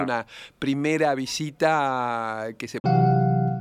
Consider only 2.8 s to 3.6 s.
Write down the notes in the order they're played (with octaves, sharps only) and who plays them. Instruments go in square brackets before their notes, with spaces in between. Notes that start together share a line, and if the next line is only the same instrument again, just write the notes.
[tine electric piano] C3 E3 F#3 G4 F5 F#5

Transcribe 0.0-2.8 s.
una primera visita que, se,